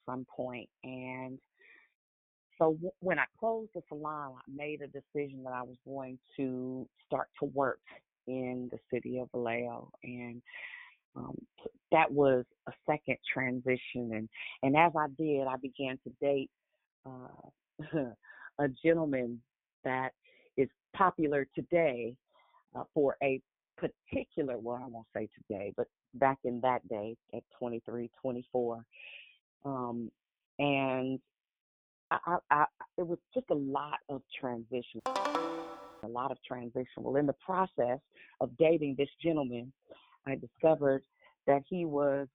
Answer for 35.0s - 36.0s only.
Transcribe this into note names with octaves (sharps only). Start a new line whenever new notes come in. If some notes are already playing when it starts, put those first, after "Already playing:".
C4
G3
D4
E3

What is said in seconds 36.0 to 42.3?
a lot of transition. Well, in the process of dating this gentleman, I discovered that he was